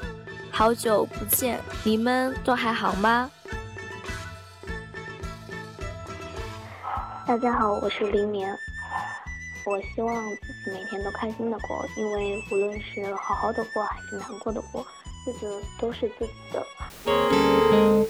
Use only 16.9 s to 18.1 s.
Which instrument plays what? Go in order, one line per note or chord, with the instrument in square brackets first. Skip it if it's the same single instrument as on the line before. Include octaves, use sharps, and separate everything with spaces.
[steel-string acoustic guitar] D#2 [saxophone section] A#3 C4 G#4 [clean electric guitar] C#5
[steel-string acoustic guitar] D2 A4 [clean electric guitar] G3 C#4
[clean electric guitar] G#3 D#5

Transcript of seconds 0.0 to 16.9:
好久不见，你们都还好吗？大家好，我是林眠。我希望自己每天都开心的过，因为无论是好好的过还是难过的过，日子都是自己的，